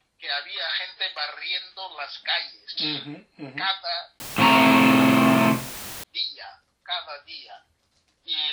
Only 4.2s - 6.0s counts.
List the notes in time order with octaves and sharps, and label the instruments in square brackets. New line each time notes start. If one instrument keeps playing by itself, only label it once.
[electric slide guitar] A2 C3 A3 A#4 A#5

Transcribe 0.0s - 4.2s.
Que había gente barriendo las calles cada